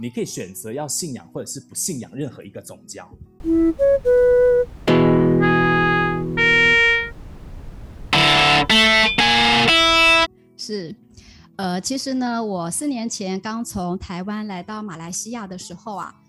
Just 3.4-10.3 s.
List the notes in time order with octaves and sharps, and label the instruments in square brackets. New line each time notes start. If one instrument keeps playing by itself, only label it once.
[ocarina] E4
C#5
B4
[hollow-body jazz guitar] B2 E3 G#3
[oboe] G#4
A#4
[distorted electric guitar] D3 E4
A3
A#3 G#5
E4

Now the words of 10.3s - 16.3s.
是，呃，其实呢，我四年前刚从台湾来到马来西亚的时候啊，